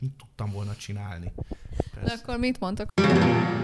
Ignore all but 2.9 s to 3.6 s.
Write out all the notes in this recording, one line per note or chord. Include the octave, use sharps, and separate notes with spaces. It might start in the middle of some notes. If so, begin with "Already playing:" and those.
G3
C#3
E2
G2
A#2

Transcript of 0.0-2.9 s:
mit tudtam volna csinálni. De Persze. akkor mit mondtak